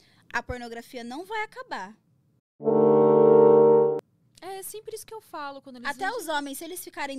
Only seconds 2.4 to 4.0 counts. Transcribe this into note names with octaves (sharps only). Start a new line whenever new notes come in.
D3 A3 D#4 G4 A#4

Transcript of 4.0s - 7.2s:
É sempre isso que eu falo quando eles Até vendem- os homens, se eles ficarem